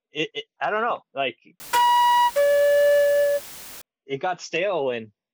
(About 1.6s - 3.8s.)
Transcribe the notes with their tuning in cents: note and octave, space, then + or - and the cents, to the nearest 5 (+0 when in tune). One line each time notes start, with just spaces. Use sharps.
B5 -40
D5 -35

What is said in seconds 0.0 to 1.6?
it, it, I don't know, like